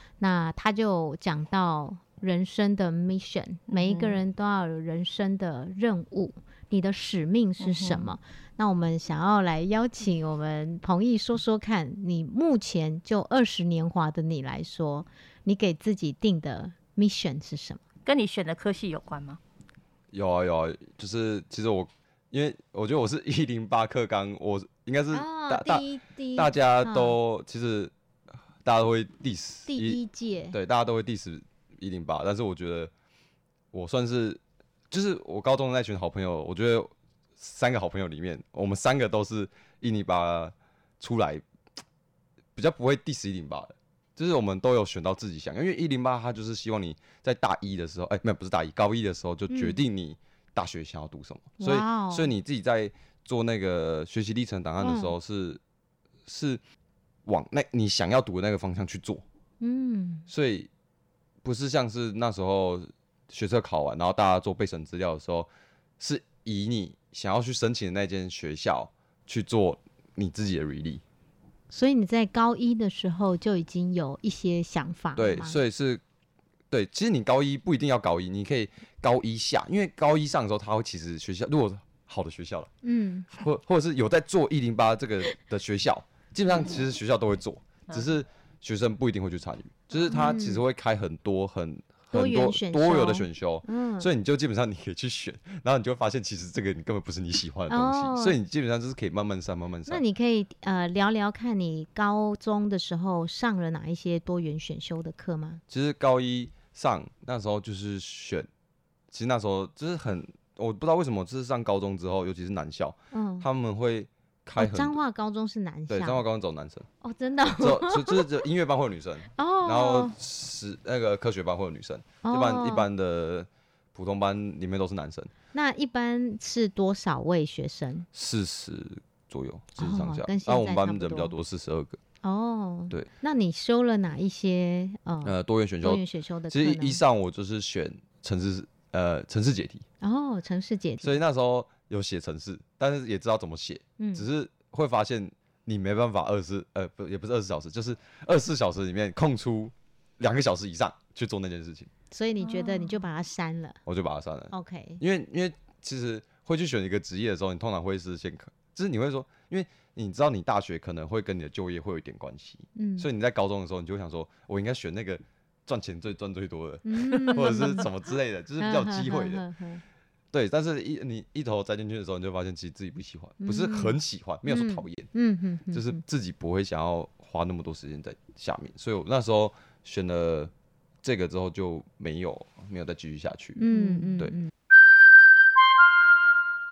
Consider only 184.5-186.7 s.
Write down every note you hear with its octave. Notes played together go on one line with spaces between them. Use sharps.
G6
C6
F6